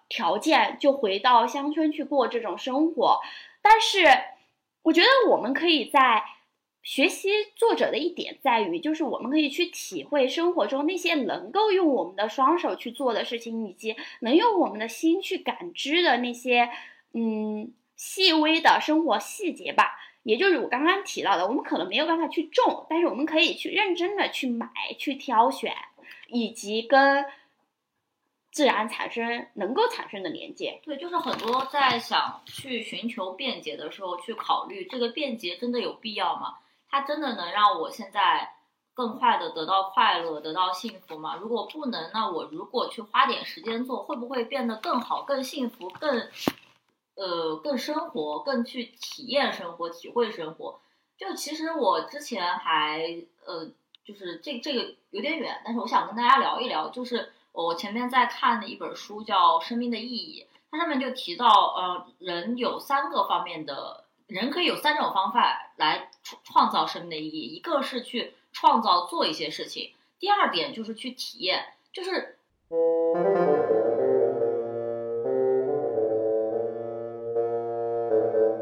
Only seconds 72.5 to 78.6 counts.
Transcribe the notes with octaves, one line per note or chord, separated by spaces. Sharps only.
E3
F3
G3
F3
D3
A#2
A2
A#2
C3
A#2
A#2
C3
C3
D3
A#2
A2
A2
A#2
A#2
A2
A#2
A2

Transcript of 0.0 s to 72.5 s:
条件就回到乡村去过这种生活，但是我觉得我们可以在学习作者的一点在于，就是我们可以去体会生活中那些能够用我们的双手去做的事情，以及能用我们的心去感知的那些嗯细微的生活细节吧。也就是我刚刚提到的，我们可能没有办法去种，但是我们可以去认真的去买、去挑选，以及跟。自然产生能够产生的连接，对，就是很多在想去寻求便捷的时候，去考虑这个便捷真的有必要吗？它真的能让我现在更快的得到快乐，得到幸福吗？如果不能，那我如果去花点时间做，会不会变得更好、更幸福、更呃更生活、更去体验生活、体会生活？就其实我之前还呃，就是这这个有点远，但是我想跟大家聊一聊，就是。我前面在看的一本书叫《生命的意义》，它上面就提到，呃，人有三个方面的，人可以有三种方法来创创造生命的意义，一个是去创造做一些事情，第二点就是去体验，就是